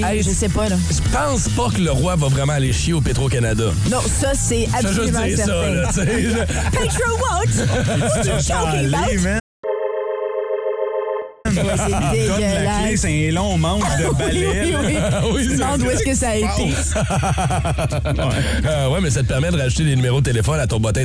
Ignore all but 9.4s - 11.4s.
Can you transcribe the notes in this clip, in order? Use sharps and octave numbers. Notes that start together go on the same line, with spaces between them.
G#4 A4 C5 D#5 A5 C6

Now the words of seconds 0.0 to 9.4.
Hey, je sais pas, là. Je pense pas que le roi va vraiment aller chier au Petro-Canada. Non, ça, c'est Je absolument dire ça, certain. là. Petro what? What you talking about?